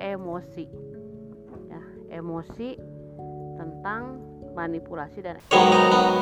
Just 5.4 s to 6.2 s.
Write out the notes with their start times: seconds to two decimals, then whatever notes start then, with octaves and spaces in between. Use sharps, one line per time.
5.51 G#2 D#3 F#3 B3 C#5
5.72 D#4
5.92 B3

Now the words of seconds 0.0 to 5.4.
emosi. Ya, emosi tentang manipulasi dan